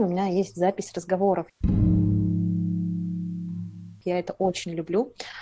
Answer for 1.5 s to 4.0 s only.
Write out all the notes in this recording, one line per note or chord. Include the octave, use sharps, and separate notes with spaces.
G#2 F3